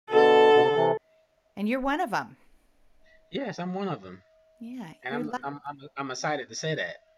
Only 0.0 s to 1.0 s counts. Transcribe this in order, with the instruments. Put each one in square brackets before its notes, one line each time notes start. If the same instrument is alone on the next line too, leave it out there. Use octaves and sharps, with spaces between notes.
[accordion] B2 D3 [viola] A4
[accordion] B2
C3
D3
C3 E3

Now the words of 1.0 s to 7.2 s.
And you're one of them. Yes, I'm one of them. Yeah. And I'm, lu- I'm, I'm, I'm excited to say that.